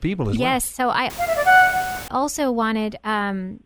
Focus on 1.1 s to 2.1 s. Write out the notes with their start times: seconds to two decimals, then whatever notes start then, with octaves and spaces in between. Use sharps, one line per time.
1.18 F5
1.27 E5
1.36 D5
1.45 F#5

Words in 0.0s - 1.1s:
people as well. yes. So I